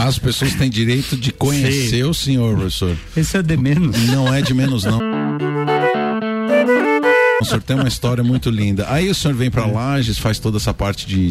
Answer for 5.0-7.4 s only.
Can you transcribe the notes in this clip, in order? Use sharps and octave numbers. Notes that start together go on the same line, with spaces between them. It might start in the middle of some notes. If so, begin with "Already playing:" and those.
Already playing: A3
D3
D3 F#4
A4
F#4 A4
B4
A3
A3
B3 D5
B4
D4 F#4
A4
A4 B4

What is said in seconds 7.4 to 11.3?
O senhor tem uma história muito linda. Aí o senhor vem para Lages, faz toda essa parte de.